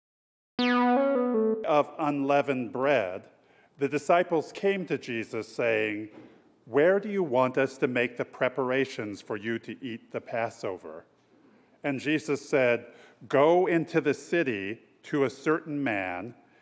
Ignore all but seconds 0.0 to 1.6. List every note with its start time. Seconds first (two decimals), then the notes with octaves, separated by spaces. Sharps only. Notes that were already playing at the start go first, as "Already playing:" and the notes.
0.59 B3
0.97 C#4
1.15 B3
1.34 A3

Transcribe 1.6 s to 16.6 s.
of unleavened bread, the disciples came to Jesus saying, Where do you want us to make the preparations for you to eat the Passover? And Jesus said, Go into the city to a certain man